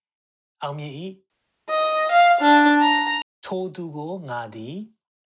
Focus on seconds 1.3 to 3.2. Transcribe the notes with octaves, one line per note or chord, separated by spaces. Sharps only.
D#5
F5
D4
A#5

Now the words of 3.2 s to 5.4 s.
ထိုသူကိုငါသည်